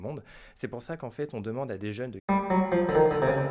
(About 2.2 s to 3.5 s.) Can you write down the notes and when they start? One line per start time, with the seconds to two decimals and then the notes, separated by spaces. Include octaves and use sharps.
2.29 G3
2.50 F#3
2.72 F3
2.89 D3
2.95 D#3
3.11 D3
3.22 C3
3.28 C#3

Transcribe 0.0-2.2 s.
monde. C'est pour ça qu'en fait, on demande à des jeunes de